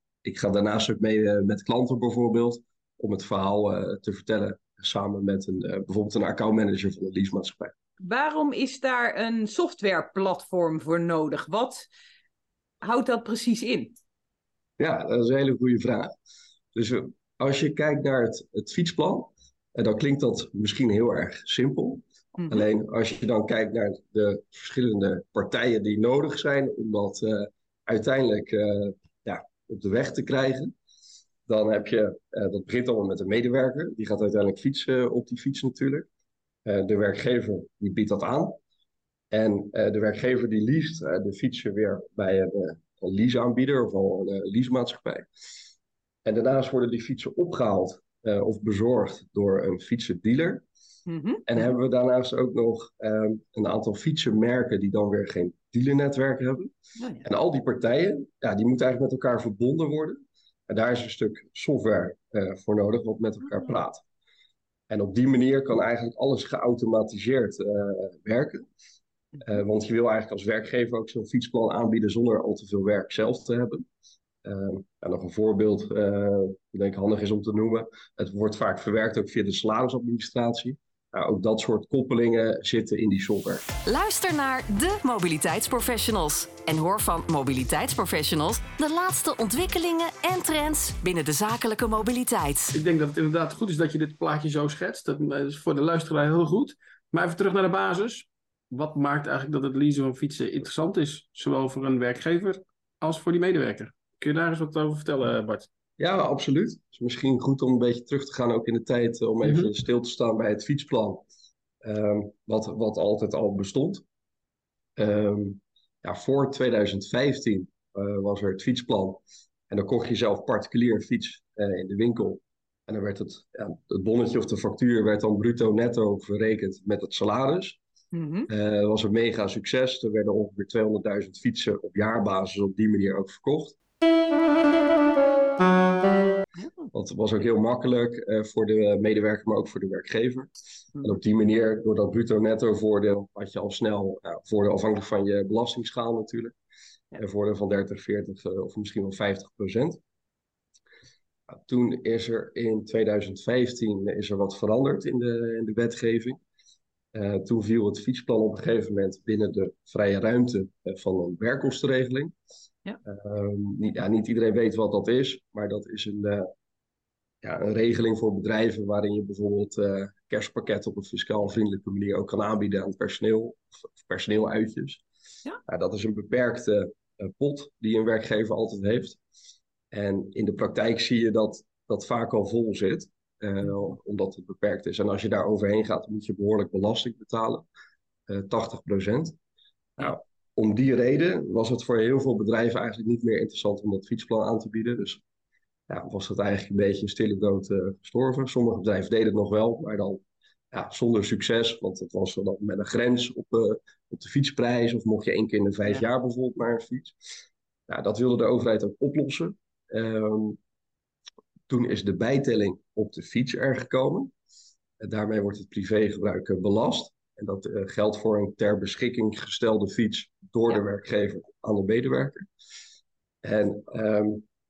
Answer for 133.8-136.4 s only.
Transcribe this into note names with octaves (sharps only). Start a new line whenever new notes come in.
E4
D4
E4
D4
E4
D4
E4
D4
E4
D4
C#4
F#3
G3